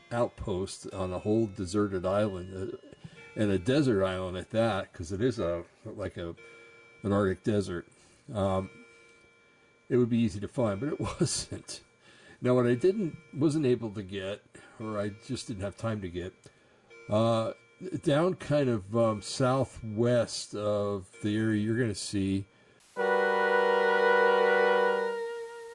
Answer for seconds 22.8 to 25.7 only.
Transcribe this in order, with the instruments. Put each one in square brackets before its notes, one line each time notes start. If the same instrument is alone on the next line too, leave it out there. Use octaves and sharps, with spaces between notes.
[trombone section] G3 F#4 B4 [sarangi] A#4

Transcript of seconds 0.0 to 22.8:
outpost on a whole deserted island uh, and a desert island at that because it is a like a an arctic desert um, it would be easy to find but it wasn't. Now what i didn't wasn't able to get or i just didn't have time to get uh, down kind of um, southwest of the area you're going to see